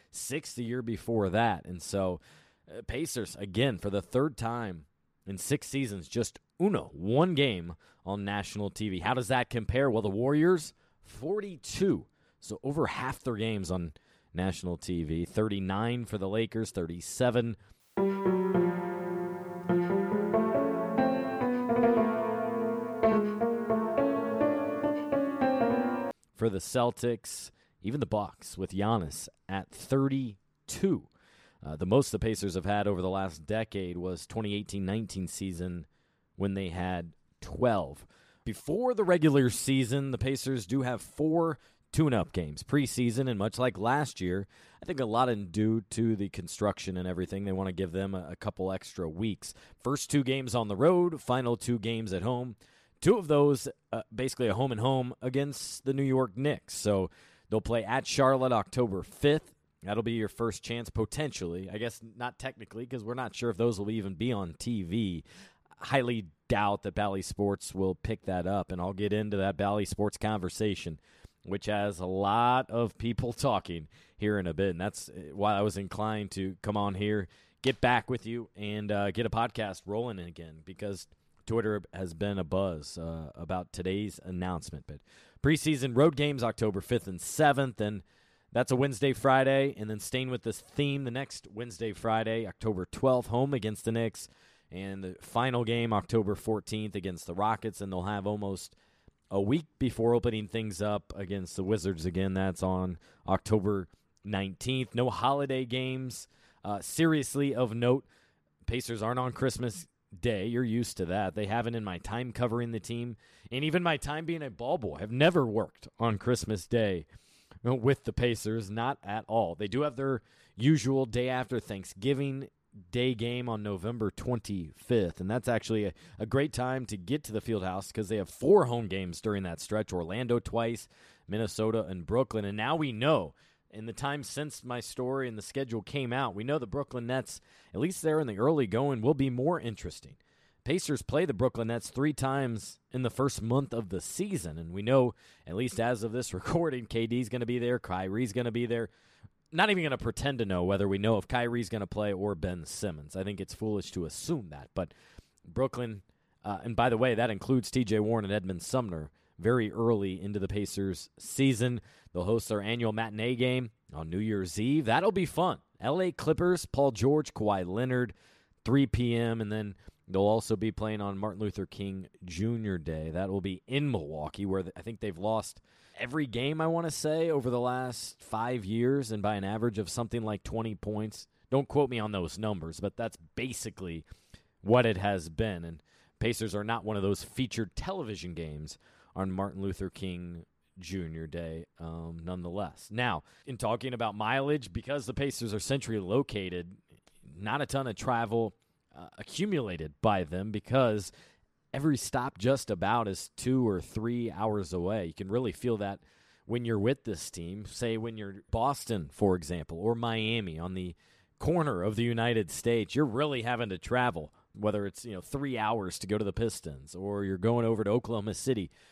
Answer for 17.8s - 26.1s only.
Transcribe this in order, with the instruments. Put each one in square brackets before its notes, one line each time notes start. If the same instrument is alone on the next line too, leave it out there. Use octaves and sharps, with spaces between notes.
[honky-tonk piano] G3
F#3
F3
F3
G3
G#3
A3
C#4
C4
B3
A#3
B3
A#3
A3
A3
G#3
A#3
A3
C#4
D4
D4
C#4
C4
A#3
B3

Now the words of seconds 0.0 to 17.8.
six the year before that. And so, uh, Pacers, again, for the third time in six seasons, just uno, one game on national TV. How does that compare? Well, the Warriors, 42. So over half their games on national TV. 39 for the Lakers, 37